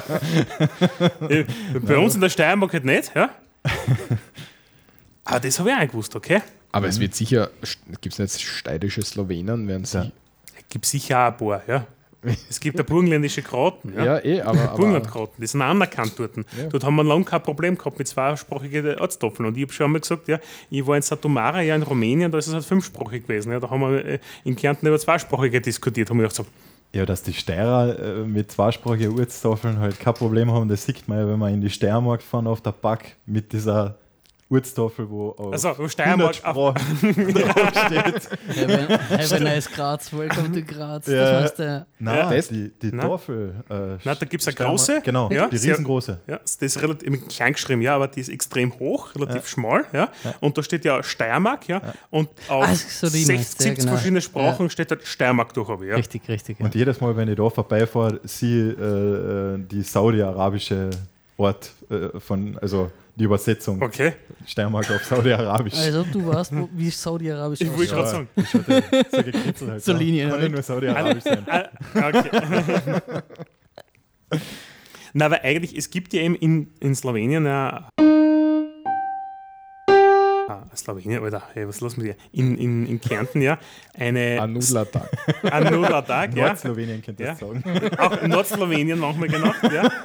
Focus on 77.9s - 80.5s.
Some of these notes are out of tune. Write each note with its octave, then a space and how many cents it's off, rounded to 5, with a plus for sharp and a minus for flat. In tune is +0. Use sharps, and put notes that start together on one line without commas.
D#4 -15
G5 -15
G4 +5